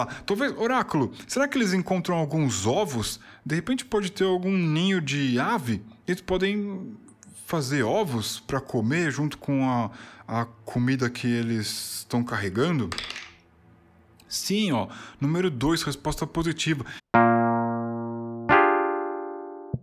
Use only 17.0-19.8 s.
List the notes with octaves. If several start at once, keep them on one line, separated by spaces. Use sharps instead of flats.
A#2 A#3
D4 F4 G4 G#4